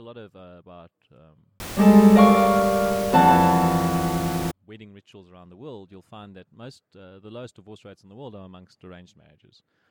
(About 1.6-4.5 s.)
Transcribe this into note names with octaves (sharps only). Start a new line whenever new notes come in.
G3 G#3 A4
A#4 D5 F5 C#6 F6
F2 E3 F#5 A5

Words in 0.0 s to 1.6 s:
a lot of uh, about um,